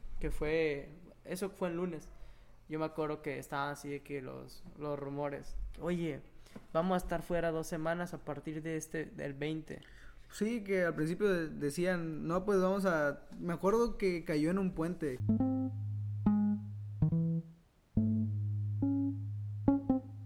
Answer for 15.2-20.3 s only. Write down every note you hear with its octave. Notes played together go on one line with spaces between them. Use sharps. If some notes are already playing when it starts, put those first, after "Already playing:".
Already playing: G#2
A3
C4
G#3
D#3
E3
G#2 A3
C#4
C#4
C4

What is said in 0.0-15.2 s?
que fue, eso fue el lunes. Yo me acuerdo que estaban así de que los, los rumores, oye, vamos a estar fuera dos semanas a partir de este, del 20. Sí, que al principio de- decían, no, pues vamos a... Me acuerdo que cayó en un puente,